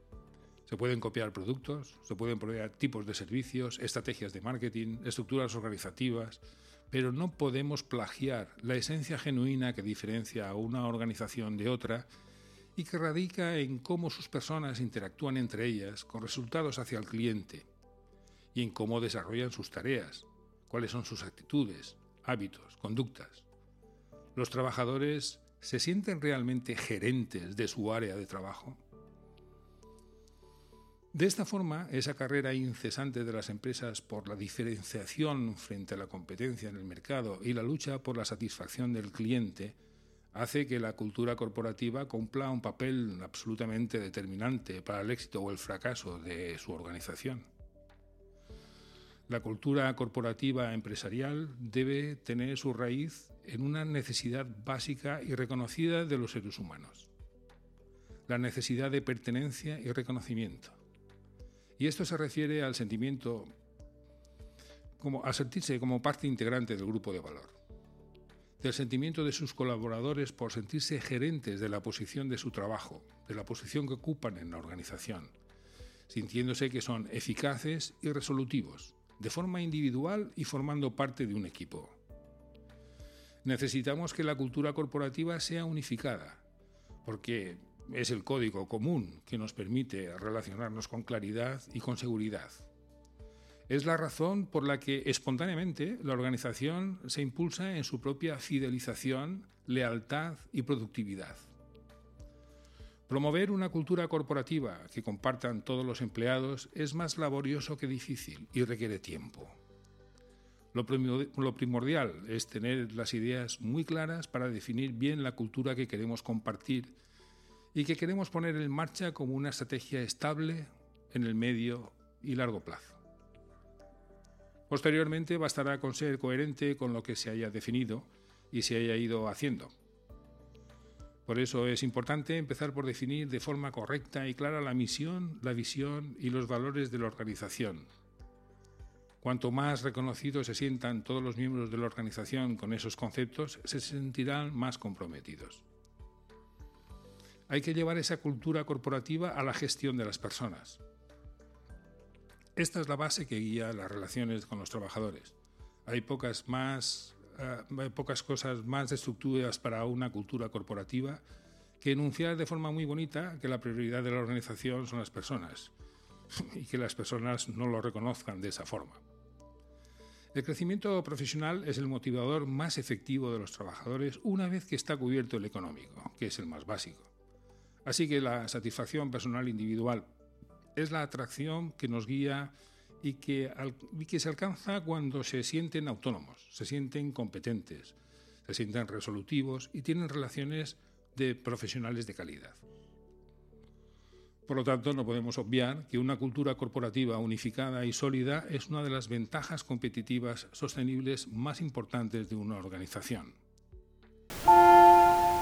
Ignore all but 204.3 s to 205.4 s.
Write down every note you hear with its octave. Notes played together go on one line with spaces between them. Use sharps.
F4 A5